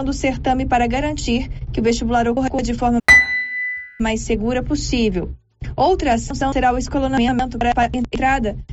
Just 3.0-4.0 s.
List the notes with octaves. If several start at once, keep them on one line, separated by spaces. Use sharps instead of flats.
B6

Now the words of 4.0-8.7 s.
mais segura possível. Outra ação será o escolonamento para a entrada